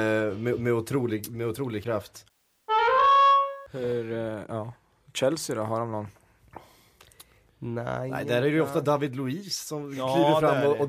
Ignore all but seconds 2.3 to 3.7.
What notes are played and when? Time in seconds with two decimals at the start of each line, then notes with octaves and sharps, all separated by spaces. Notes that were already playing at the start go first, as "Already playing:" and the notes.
2.70 A4
2.79 A#4
2.88 C5
2.98 C#5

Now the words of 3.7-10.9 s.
Hur, eh, ja. Chelsea då, har de någon? Nej, Nej, där är det ju ofta David Luiz som Ja, kliver fram och, och